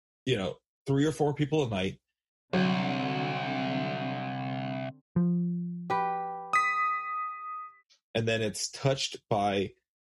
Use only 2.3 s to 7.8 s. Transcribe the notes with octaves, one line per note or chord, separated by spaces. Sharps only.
C2 D3 F#3 C4
F3
G4 B4
D#6 B6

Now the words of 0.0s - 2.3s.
you know, three or four people a night,